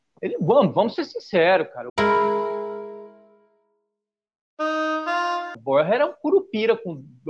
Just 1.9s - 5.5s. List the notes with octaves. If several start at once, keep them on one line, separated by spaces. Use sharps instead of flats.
G#3 E4 A#4
D#4
F4